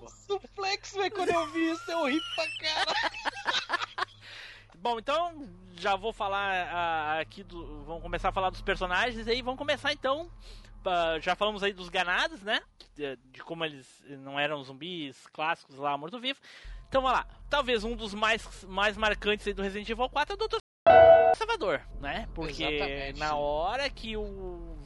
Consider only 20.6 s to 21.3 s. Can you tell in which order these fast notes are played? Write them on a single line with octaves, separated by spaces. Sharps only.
E5 F#5 A#4